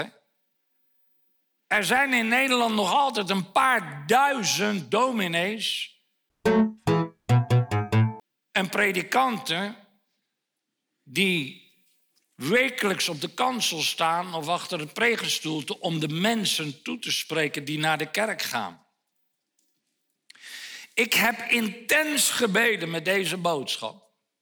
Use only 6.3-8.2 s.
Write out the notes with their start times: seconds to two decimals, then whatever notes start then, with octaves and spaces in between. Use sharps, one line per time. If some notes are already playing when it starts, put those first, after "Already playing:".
6.46 F#3 A3
6.87 E3 G#3
7.29 B2
7.50 B2
7.71 G#2
7.92 A2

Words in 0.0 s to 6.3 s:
Hè? Er zijn in Nederland nog altijd een paar duizend dominees